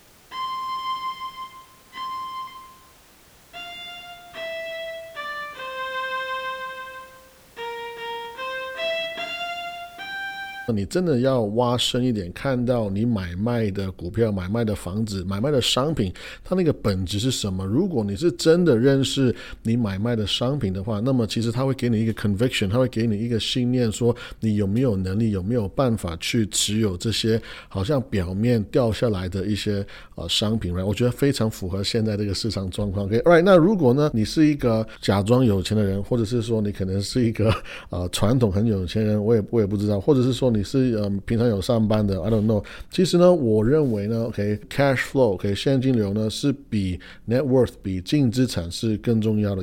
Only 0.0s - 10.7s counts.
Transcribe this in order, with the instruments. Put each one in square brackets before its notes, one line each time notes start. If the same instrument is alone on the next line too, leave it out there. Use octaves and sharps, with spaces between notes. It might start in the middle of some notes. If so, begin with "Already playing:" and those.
[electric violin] C6
C6
F5
E5
D5
C5
A#4
A#4
C5
E5
F5
G5